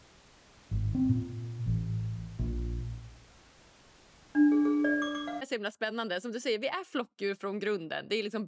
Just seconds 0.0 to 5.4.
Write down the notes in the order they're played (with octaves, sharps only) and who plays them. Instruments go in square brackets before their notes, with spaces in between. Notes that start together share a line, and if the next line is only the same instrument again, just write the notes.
[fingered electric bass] G#1
C4
A#2
A1
A#1
[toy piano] D4
G#4
G#4
D5
D6
D6
F5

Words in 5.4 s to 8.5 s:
är så himla spännande. Som du säger, vi är flockdjur från grunden. Det är liksom